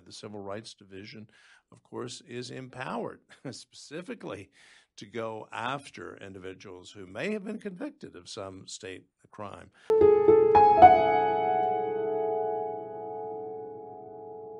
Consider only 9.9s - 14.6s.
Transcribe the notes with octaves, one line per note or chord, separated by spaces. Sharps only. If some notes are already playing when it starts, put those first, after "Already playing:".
Already playing: A4
G#4
A4
G#5
E5
F#5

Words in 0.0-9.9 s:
The Civil Rights Division, of course, is empowered specifically to go after individuals who may have been convicted of some state crime,